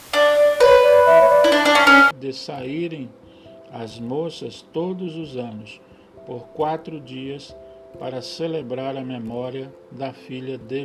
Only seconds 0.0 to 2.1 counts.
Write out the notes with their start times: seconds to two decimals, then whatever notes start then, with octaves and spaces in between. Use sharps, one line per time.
0.13 D4 D5
0.60 B4 C#5
0.83 D5
1.06 E5
1.21 C#5
1.29 D5
1.44 E4
1.52 D4
1.65 D4
1.75 C#4
1.87 C#4